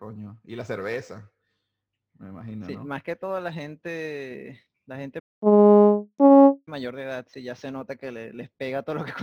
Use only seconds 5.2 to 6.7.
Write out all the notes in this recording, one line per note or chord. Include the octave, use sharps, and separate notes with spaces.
G#3
C#4